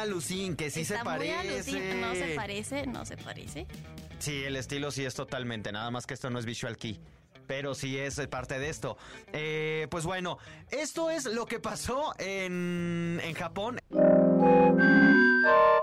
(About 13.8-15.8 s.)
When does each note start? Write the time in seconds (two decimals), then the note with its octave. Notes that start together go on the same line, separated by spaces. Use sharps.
13.93 F3 G3 C4 D#4 D5 D#5
14.40 B4 G#5
14.79 G#3 C#4 G6
15.11 B3 F#4
15.44 A#4 D5 D#5 A5 C6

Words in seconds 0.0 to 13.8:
Lucín, que sí Está se muy parece. No se parece, no se parece. Sí, el estilo sí es totalmente, nada más que esto no es Visual Key. Pero sí es parte de esto. Eh, pues bueno, esto es lo que pasó en, en Japón